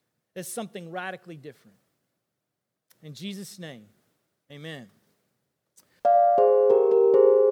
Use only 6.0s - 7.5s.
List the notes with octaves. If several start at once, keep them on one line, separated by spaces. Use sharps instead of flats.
D5 F5
G#4 C5
G4 A#4
G4 A#4
G#4 C5